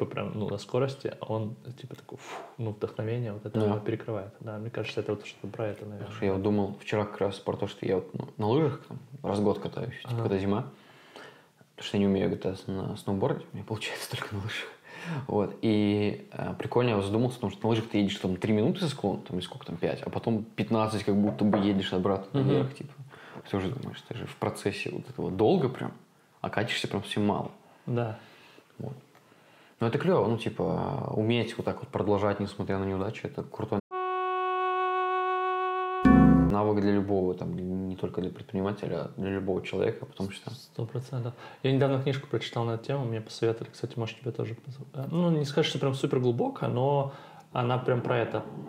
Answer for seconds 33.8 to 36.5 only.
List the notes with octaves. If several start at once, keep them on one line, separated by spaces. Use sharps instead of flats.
F#4
C#2 E3 G#3 A#3 C4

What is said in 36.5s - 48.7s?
навык для любого, там, не только для предпринимателя, а для любого человека, потому что... Сто процентов. Я недавно книжку прочитал на эту тему, мне посоветовали, кстати, может тебе тоже. позов- Ну, не скажешь, что прям супер глубоко, но она прям про это,